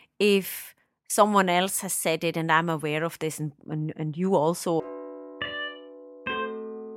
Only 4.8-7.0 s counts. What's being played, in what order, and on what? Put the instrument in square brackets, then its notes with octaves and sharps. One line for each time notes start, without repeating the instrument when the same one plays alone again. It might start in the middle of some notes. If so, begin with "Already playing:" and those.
Already playing: [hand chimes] D4 F#4 B4 E5
[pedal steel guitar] D5
[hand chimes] A3 C4 F#4 A4 [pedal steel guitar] C5